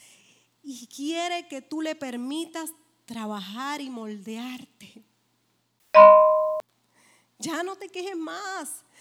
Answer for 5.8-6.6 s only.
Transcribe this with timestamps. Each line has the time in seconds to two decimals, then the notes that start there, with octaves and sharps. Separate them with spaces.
5.94 D#5 B5 C6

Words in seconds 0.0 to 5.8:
y quiere que tú le permitas trabajar y moldearte.